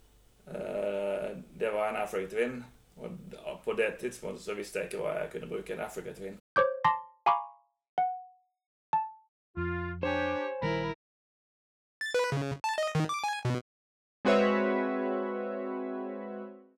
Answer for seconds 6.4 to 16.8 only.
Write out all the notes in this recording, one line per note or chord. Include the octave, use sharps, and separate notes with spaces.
C5 C#5 D6 G6
A5 C6 D6 A#6
F5 G#5 A#5 B5 C#6 D6
F#5
A5
F2 F4
D4 G4 C5 C#5 G#5
A#1 D#3 G3 E4 A#4 B5
A6
B4
C#3
A5
D#5
D#3
D6
G#5
B2
G#3 C4 F#4 B4 C#5 E5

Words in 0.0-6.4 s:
eh, det var en Africa Twin. Og på det tidspunktet så visste jeg ikke hva jeg kunne bruke en Africa Twin